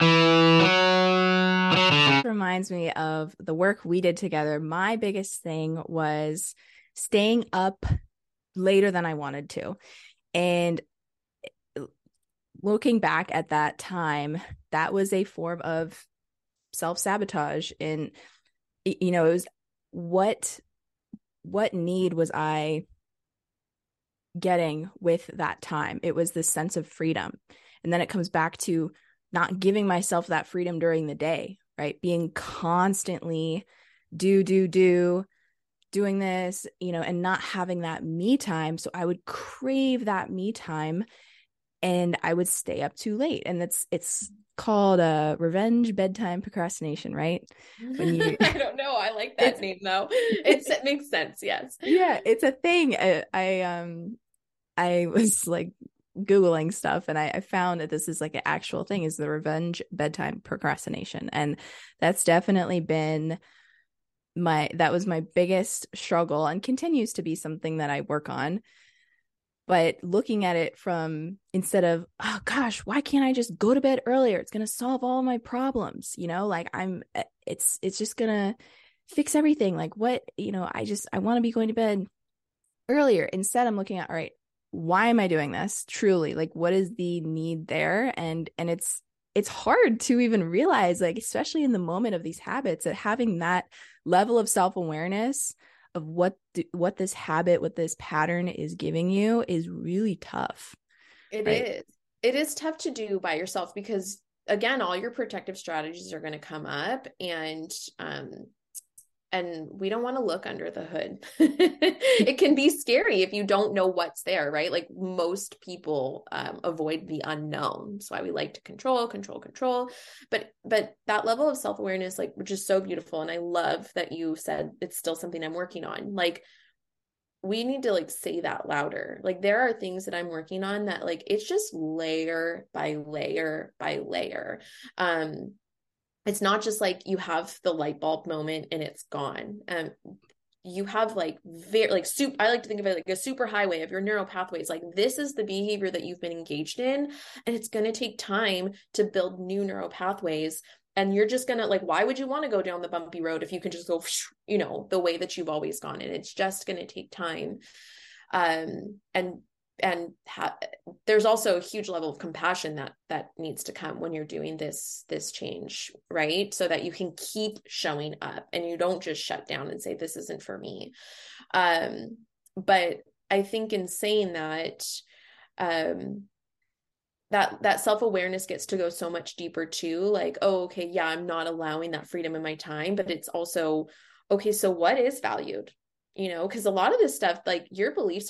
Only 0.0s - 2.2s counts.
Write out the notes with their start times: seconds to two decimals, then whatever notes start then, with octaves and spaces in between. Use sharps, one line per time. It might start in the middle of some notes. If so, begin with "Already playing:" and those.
0.01 E3
0.60 F#3
1.72 E3
1.76 F#3
1.92 D3
2.07 C#3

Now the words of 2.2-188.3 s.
reminds me of the work we did together my biggest thing was staying up later than I wanted to. And looking back at that time, that was a form of self sabotage. And, you know, it was what, what need was I getting with that time? It was this sense of freedom. And then it comes back to not giving myself that freedom during the day, right? Being constantly do, do, do, doing this, you know, and not having that me time. So I would crave that me time and I would stay up too late. And it's it's called a uh, revenge bedtime procrastination, right? When you I don't know, I like that name though. It's, it makes sense, yes. Yeah, it's a thing. I, I um I was like googling stuff and I, I, found that this is like an actual thing is the revenge bedtime procrastination and that's definitely been my that was my biggest struggle and continues to be something that I work on. But looking at it from instead of, oh gosh, why can't I just go to bed earlier? It's going to solve all my problems, you know? Like I'm eh, it's it's just going to fix everything. Like what, you know, I just I want to be going to bed earlier. Instead, I'm looking at, all right, why am I doing this? Truly, like what is the need there? And and it's it's hard to even realize like especially in the moment of these habits that having that level of self-awareness of what what this habit what this pattern is giving you is really tough It right? is. it is tough to do by yourself because again all your protective strategies are going to come up and um and we don't want to look under the hood. it can be scary if you don't know what's there, right? Like most people um, avoid the unknown. That's why we like to control, control, control. But but that level of self awareness, like, which is so beautiful, and I love that you said it's still something I'm working on. Like, we need to like say that louder. Like, there are things that I'm working on that like it's just layer by layer by layer. Um, it's not just like you have the light bulb moment and it's gone. Um, you have like very like soup i like to think of it like a super highway of your neural pathways like this is the behavior that you've been engaged in and it's going to take time to build new neural pathways and you're just going to like why would you want to go down the bumpy road if you can just go you know the way that you've always gone and it's just going to take time um and and ha- there's also a huge level of compassion that that needs to come when you're doing this this change right? So that you can keep showing up and you don't just shut down and say this isn't for me. Um but i think in saying that um that that self-awareness gets to go so much deeper too like oh okay yeah i'm not allowing that freedom in my time but it's also okay so what is valued you know because a lot of this stuff like your beliefs